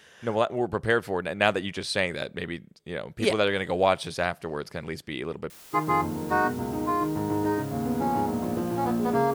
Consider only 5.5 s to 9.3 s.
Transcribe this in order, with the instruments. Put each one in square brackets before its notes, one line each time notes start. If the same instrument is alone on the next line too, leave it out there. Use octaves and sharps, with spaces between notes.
[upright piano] D#3 [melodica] F4 G#4
[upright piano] F2 [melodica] F4 G#4
[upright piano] F#1
F#1
[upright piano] G#3 [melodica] D#4 F#4
[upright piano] B2
C#2
D#4
[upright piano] G#3 [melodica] F4
[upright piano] D#3
G#2
G#2
[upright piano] G#3 [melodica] D#4
[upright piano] C#3
D#2
B3
[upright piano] F3 [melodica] C#4
[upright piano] G#2
A#1
A#1
F3
A#2
[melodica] C#4
[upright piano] A#1 [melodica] B3
[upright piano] G#3
[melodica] B3
[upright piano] C#3 [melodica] A#3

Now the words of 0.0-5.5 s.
No, well, we're prepared for it. And Now that you're just saying that, maybe you know people Yeah. that are going to go watch this afterwards can at least be a little bit